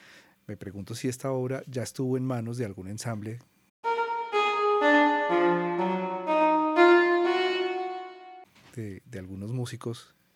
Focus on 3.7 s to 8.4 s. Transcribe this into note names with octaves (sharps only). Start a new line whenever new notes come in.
A#4
G#4
D4
F3
F#3
D#4
F4
F#4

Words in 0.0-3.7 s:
Me pregunto si esta obra ya estuvo en manos de algún ensamble,